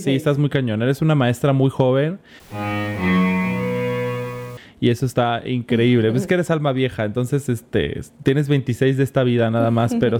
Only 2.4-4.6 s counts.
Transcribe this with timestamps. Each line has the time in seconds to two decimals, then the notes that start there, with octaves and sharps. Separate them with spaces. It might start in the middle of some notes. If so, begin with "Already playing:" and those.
2.51 G#2 G#3
2.99 F#2 F#3
3.46 B2